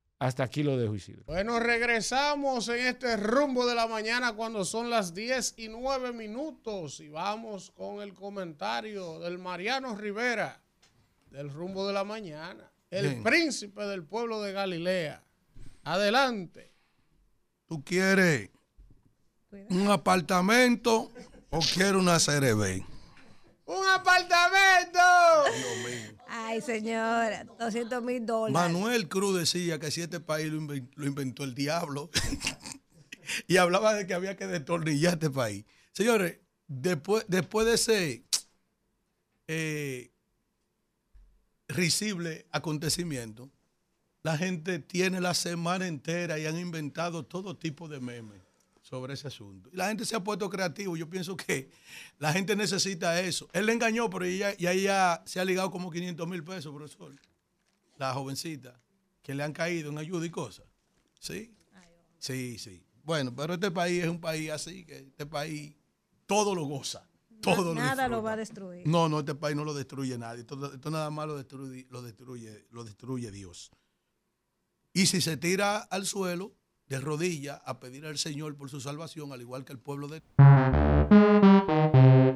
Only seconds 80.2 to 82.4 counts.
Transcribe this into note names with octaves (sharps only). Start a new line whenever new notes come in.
C#3
C3
D2
G#3
G3
D#3
C3